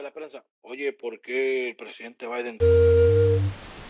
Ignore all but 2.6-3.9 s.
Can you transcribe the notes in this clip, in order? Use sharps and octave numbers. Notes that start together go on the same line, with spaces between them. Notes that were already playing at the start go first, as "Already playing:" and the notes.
Already playing: F2 A#4
G2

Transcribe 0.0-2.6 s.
la prensa, oye, ¿por qué el presidente Biden